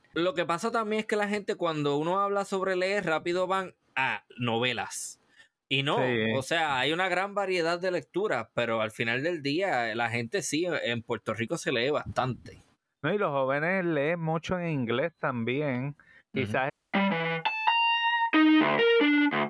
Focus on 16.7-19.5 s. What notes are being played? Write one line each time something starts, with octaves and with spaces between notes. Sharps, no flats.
G3
E3
A5
A#5
D#4
D2
A#4
D4
D2